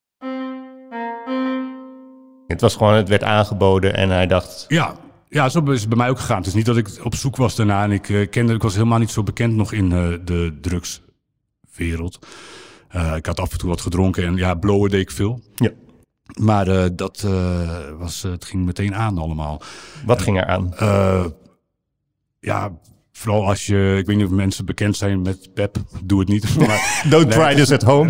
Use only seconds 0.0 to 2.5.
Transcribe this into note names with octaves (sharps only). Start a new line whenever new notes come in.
C4
A#3
C4